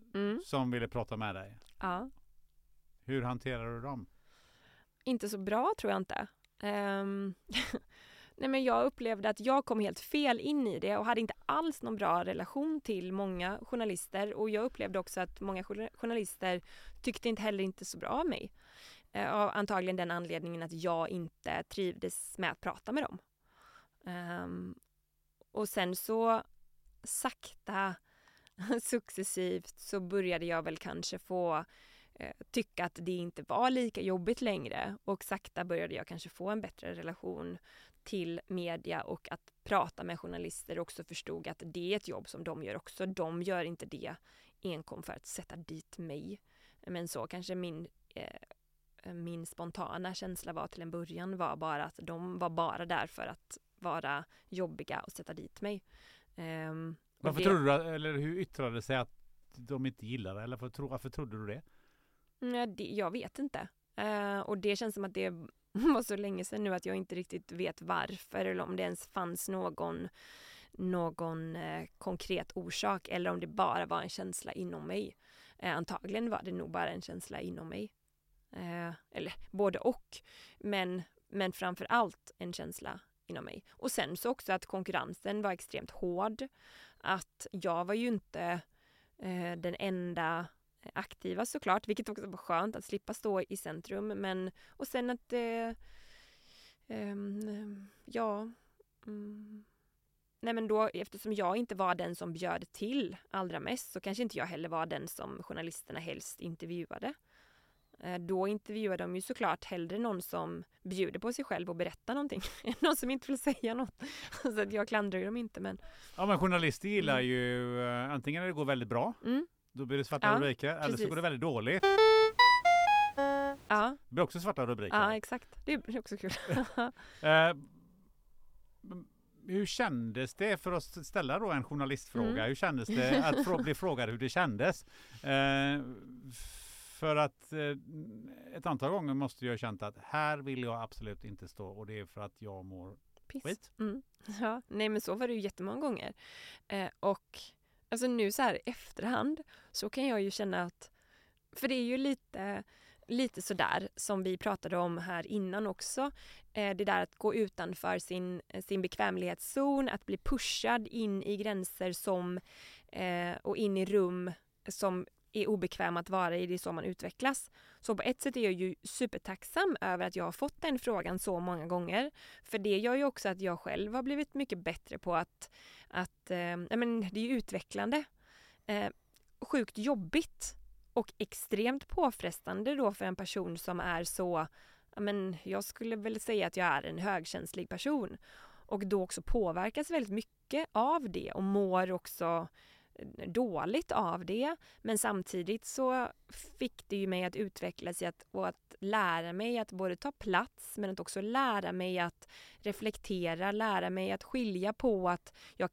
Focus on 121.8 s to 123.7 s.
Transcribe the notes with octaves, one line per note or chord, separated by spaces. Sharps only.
G4
A4
B5
F5
G#5
C#4